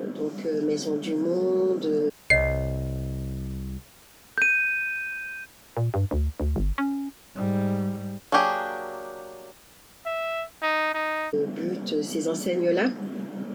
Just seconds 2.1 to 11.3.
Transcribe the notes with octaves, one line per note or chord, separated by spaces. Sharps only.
C2 C#5 D#5 C7
G6 D#7
A#2
G2
D2
D2
G1
C#4
G#2 G3
F#3 A#3 D4 G4 G#4
E5
D#4
D#4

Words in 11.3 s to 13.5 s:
But, ces enseignes-là